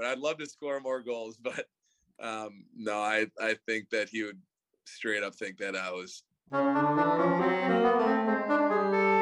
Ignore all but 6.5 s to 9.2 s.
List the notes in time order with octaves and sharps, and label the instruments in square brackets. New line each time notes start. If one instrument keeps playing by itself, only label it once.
[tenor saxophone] C#3 [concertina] C#4
[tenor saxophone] D3 [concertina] D4
[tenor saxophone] E3 [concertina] D4
[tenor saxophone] F3 [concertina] C#4
[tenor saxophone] F#3 [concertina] C4
[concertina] C4
[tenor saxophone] A#3
[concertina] B3
[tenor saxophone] A3
[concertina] C4
[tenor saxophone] G#3 [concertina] C4
[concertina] D4
[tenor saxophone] G3 [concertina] G#4
[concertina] A4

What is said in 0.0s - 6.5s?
I'd love to score more goals, but um no, I I think that he would straight up think that I was